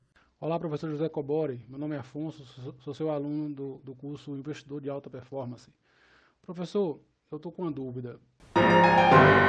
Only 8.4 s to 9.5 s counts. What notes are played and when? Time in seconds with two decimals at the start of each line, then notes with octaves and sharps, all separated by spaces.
8.56 A#1 G#2 F3 A#5
8.70 A#5
8.84 G#5
8.98 G5
9.11 G1 G2 D3 C6